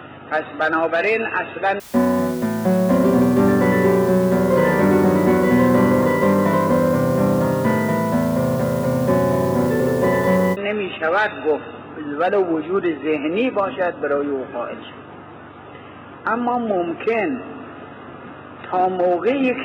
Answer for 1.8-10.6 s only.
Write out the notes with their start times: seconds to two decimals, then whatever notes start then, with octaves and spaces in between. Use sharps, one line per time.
1.94 F#2 B3
2.18 E3
2.42 A2
2.65 F#3
2.89 E2 C4
3.04 G4
3.13 B2
3.21 G4
3.36 G2 G4
3.48 A4
3.60 F#3 B4
3.72 A4
3.84 F#2 G4
4.08 F#3
4.32 E2
4.50 C5
4.55 D#3 B4
4.64 A4
4.72 G4
4.79 G2 F#4
4.91 F#4
5.03 F#3 D#4
5.15 E4
5.26 E2 F#4
5.43 B4
5.50 B2
5.58 C5
5.74 G2 B4
5.90 C5
5.99 D#3
6.05 B4
6.21 G2 C5
6.37 B4
6.45 E3
6.53 C5
6.69 E2 C5
6.93 C3
7.17 G2
7.41 D#3
7.64 A2 B4
7.88 E3
8.12 E2
8.36 C3
8.59 E2
8.83 C3
9.07 F#2
9.31 E3
9.55 E2
9.70 A4
9.79 C3
9.86 A4
10.02 F#2 B4
10.12 A4
10.23 F#3 B4
10.39 B4